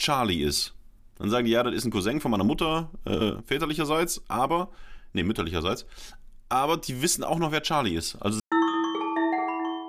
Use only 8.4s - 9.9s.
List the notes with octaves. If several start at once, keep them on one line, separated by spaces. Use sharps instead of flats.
E4 E6
C#6
D#6
E4
C#6
G#4
A5
E4 E5
F#5
G#4
B5
E4
C#6